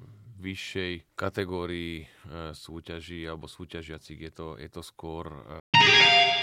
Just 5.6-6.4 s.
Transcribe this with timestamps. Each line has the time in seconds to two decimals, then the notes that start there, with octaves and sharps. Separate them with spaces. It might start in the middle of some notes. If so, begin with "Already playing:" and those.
5.75 A#5
5.81 G#4
5.88 G4
5.94 G#5
6.00 F5